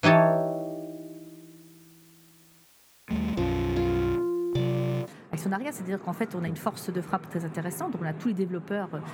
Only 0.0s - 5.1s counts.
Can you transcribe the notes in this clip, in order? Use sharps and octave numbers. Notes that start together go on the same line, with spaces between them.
E3 D#4 G4 C#5 A5
D#2 G3 A3
B1 F#2 F3 C#4
F4
C3 F#3 D5